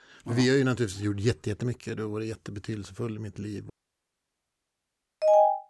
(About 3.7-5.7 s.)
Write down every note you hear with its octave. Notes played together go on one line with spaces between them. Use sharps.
D#5
G#5
G5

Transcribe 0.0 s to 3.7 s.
För vi har ju naturligtvis gjort jätte- jättemycket. Det har varit jättebetydelsefull i mitt liv.